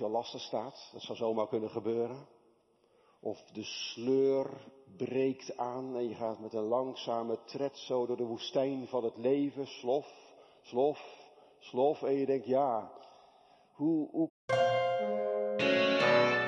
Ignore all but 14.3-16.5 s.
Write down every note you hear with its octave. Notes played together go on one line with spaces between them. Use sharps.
C5 F5
G#3
F#3 G#3 A3 C#4
F#2 B2 G#3 A4 D5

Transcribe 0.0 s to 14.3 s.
heel lastig staat, dat zou zomaar kunnen gebeuren. Of de sleur breekt aan en je gaat met een langzame tred zo door de woestijn van het leven, slof, slof, slof. En je denkt, ja, hoe, hoe